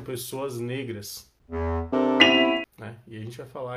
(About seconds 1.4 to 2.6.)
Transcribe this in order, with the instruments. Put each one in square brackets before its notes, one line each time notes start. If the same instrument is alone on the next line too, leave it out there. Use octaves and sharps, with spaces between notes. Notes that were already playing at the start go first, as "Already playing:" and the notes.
[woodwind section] E2
[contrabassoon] C3 [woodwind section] D4 A4 A#4
[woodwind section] B3 C#4 E4 [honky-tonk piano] B6 D#7 F7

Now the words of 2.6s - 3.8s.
Né? E a gente vai falar